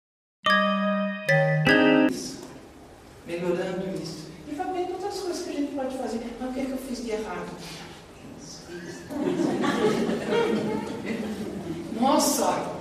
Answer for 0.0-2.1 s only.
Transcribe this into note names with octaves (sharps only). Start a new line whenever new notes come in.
G3 D#5 D6 G#6
D#3 C#5 A6 B6
C4 D4 D#4 G#4 G6 G#6 B6